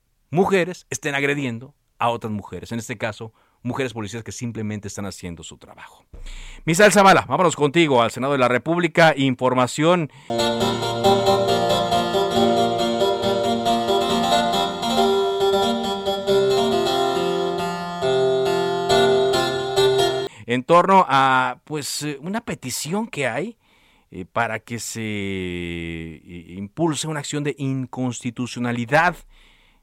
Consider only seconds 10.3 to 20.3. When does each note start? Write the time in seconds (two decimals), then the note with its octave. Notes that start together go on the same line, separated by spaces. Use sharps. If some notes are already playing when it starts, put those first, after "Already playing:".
Already playing: A#2
10.39 A#3 D4
10.60 A#2 G3 C4
10.82 A#3
11.04 A#2 G3 C4
11.26 G3 C4
11.48 F3 A#3
11.70 G3 C4
11.92 F3 A#3
12.13 G3
12.31 A#3
12.35 A#2 G3
12.57 A#3
12.79 A#2 A#3
13.00 G3
13.22 A#2 G3
13.44 A#3
13.66 F3 A#3
13.88 G3
14.01 C4
14.10 F3 A#3
14.23 C4
14.31 A#3 D4
14.53 G3 C4
14.82 A#3
14.90 C4
14.97 G3 A#3
15.40 G3
15.53 G3
15.62 A#3
15.84 G3
16.06 G3
16.27 C3 G3
16.50 C4
16.57 A#3
16.72 F3
16.86 G3 C4
17.15 F3
17.58 F3
18.02 C3
18.46 F3
18.89 C3 A#3 D4
19.33 C3 C4 F4
19.77 C3 D4 G4
19.98 F4 A#4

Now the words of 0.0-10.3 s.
mujeres estén agrediendo a otras mujeres, en este caso mujeres policías que simplemente están haciendo su trabajo. Misael Zavala, vámonos contigo al Senado de la República, información